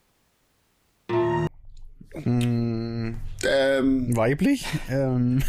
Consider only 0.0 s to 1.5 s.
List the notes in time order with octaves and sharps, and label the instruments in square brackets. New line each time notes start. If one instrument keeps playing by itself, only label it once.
[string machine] D#2 A#5 [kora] A#2 A3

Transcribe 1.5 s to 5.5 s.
Mm, ähm, Weiblich? Ähm.